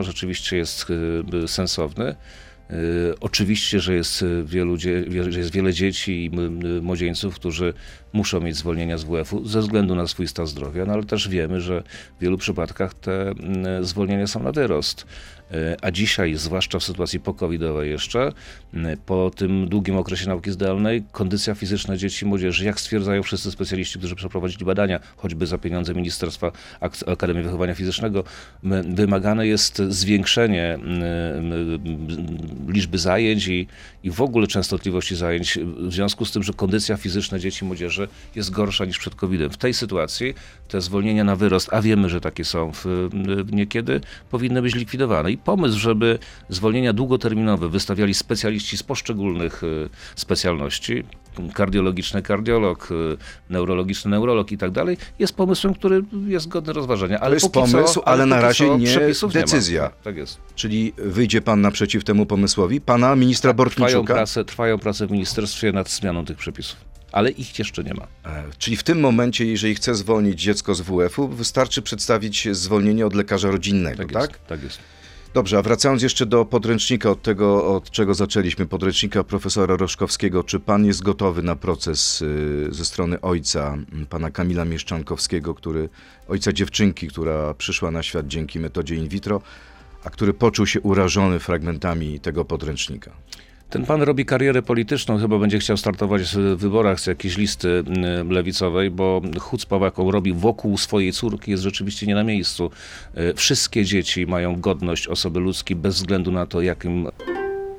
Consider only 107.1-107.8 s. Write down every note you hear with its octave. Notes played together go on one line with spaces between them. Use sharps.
C5
F4
G4